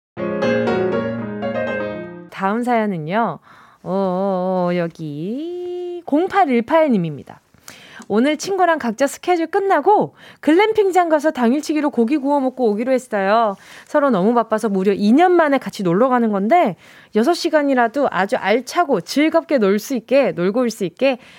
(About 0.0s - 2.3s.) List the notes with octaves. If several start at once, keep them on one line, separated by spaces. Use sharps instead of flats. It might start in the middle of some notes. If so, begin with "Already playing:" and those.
F3 G#3 C#4
A#2 G#4 C5
F3 G#3 C#4 F#4 A#4
A#2 A#4 C#5
G#3 D#4
A#2 C#5 F5
C5 D#5
G#3 D#4 G#4 C5
D#4
F3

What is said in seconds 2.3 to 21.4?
다음 사연은요. 어, 어, 어 여기 0818님입니다. 오늘 친구랑 각자 스케줄 끝나고 글램핑장 가서 당일치기로 고기 구워 먹고 오기로 했어요. 서로 너무 바빠서 무려 2년 만에 같이 놀러 가는 건데 6시간이라도 아주 알차고 즐겁게 놀 수 있게 놀고 올 수 있게